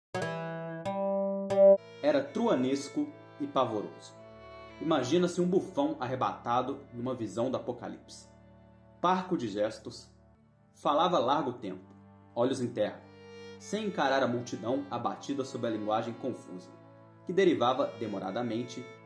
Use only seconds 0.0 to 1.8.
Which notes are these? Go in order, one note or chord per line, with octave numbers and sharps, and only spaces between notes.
F#3
E3
G3
G3